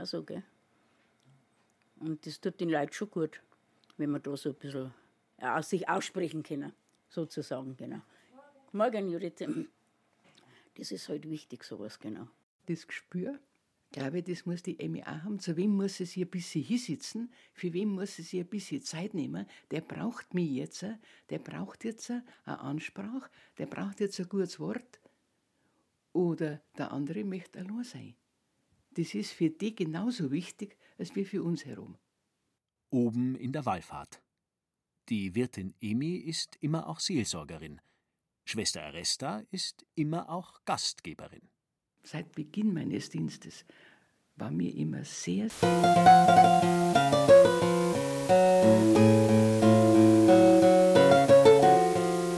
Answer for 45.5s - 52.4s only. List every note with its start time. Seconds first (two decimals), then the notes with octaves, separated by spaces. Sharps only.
45.62 F3 B4
45.84 F5
45.96 F3
46.06 F#5
46.28 F3 F5
46.36 F#5
46.44 F5
46.62 F3
46.95 C#3 F5
47.12 D5
47.28 F3 C#5
47.45 B4
47.62 F3
47.95 C#3
48.29 F#3
48.62 A2
48.95 A2 G#4
49.29 A2
49.62 A2 F4
49.95 A2
50.28 F#3
50.62 F#3
50.95 C#3 B4
51.11 F5
51.28 C#3 C#5
51.45 A4
51.62 F3 F#4
51.95 F3